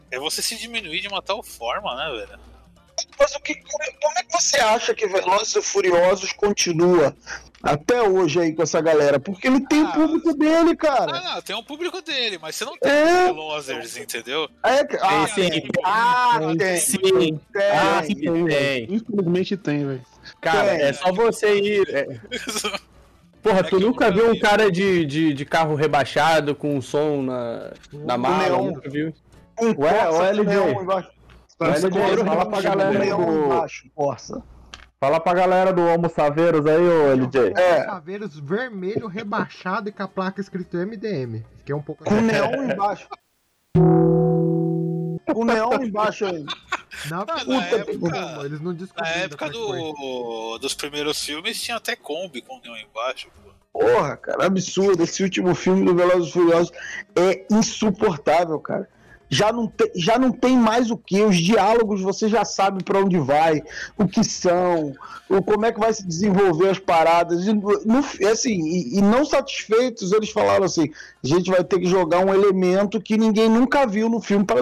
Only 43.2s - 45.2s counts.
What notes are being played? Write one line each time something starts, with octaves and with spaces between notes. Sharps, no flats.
E3 F#4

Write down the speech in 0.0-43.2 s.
É você se diminuir de uma tal forma, né, velho? Mas o que, como, é, que você acha que Velozes e Furiosos continua até hoje aí com essa galera? Porque ele tem o público dele, cara. Ah, não, tem um público dele, mas você não tem É. Velozers, entendeu? É, ah, Sim, sim. ah, tem. Sim. Tem. Ah, sim, tem. Infelizmente tem, velho. Cara, Tem. é só você ir. é- Porra, É tu nunca viu um vi. cara de, de, de carro rebaixado com som na, na mala? neon. Nunca viu? Um Ué, Corsa o fala pra galera aí do. embaixo, Corsa. Fala pra galera do Homo Saveiros aí, ô LJ. É. Saveiros vermelho rebaixado e com a placa escrito MDM. Fiquei um pouco. Com neon embaixo.